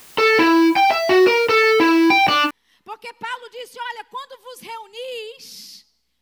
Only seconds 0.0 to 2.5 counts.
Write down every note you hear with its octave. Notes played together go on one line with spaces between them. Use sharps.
A4
E4
G5
E5
F#4
A#4
A4
E4
G5
D4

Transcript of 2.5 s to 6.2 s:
Porque Paulo disse: Olha, quando vos reunis,